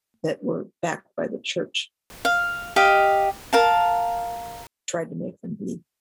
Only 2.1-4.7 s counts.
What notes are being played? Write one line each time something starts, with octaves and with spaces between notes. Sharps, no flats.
F5
G4 D#5 F5
A#4 F5 A5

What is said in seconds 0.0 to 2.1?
that were backed by the church